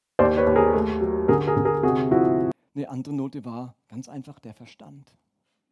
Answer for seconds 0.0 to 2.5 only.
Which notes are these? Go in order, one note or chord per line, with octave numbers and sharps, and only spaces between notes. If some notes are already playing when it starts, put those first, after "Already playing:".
D#2 C5 D5
B4 C#5
D#2
G#4 A#4
A3
F#3
D3 G#4 A#4
G#4 A#4
D3
G#4 A#4
C3 F#4 G#4
F3 E4 F#4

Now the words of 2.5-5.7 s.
Eine andere Note war ganz einfach der Verstand.